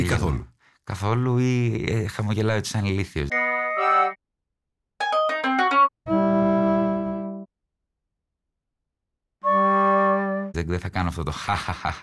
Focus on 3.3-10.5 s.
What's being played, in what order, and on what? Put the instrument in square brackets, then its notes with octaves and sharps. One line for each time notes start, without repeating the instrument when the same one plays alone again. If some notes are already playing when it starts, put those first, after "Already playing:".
[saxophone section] B3 [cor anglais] D#5 [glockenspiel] A#6 C7 C#7
[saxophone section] G3 [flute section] F#5 E6
[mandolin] G#5
D#5
D#4
C4
F#4
C#4
[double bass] G3 E4
[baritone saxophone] G3 [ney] D5 [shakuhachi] C#6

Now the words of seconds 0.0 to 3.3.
Ή καθόλου. Καθόλου ή ε, χαμογελάω έτσι σαν ηλίθιος.